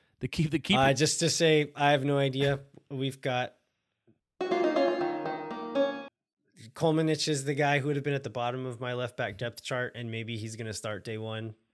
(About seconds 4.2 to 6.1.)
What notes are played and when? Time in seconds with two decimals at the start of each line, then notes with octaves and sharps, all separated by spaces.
4.41 F#4
4.51 A#3 F4
4.64 D#4
4.76 C#4 F4
4.88 F4
5.01 D#3
5.26 D#3
5.51 A#3
5.75 C#4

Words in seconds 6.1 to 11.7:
Kolmanič is the guy who would have been at the bottom of my left back depth chart, and maybe he's going to start day one